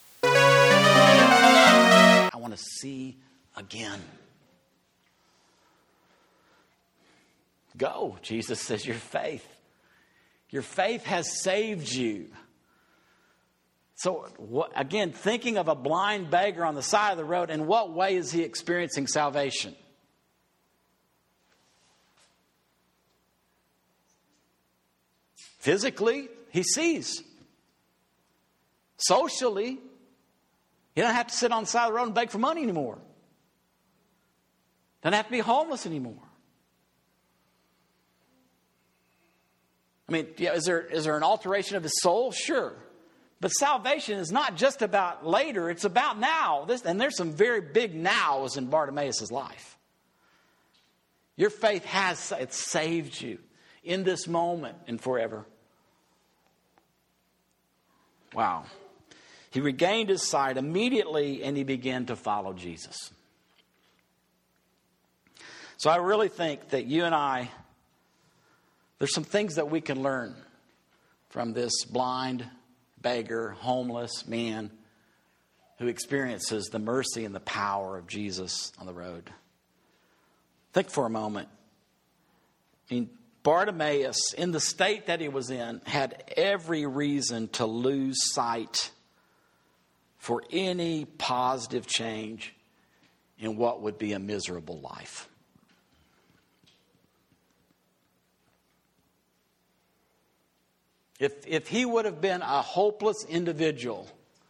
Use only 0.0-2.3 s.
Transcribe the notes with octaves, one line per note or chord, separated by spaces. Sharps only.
C#3 B4
C#5
C#3 C#5
C#5
G3 D5
D#5
C4 D#5
C#5
A#3 C5
F#5
A#3 F5
E5
F#3 D#5
F#3 E5
E5